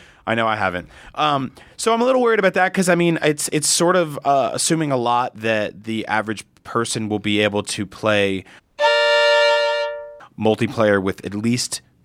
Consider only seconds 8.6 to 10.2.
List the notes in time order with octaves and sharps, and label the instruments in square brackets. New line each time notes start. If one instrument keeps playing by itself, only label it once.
[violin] A#4 D5